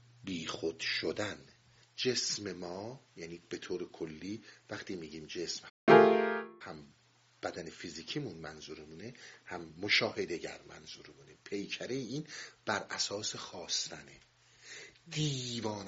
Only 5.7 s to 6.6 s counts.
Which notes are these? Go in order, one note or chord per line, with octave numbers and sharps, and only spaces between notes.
A3 F4 G4 G#4 A#4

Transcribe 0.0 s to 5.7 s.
بیخود شدن. جسم ما یعنی به طور کلی وقتی میگیم جسم